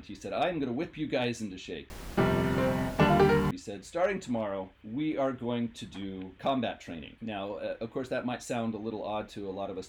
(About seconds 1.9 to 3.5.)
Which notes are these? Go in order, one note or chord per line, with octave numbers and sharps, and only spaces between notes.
G1 F2 C3 G3
C4
D#2 D3 G3 D4
F4
G4
A#4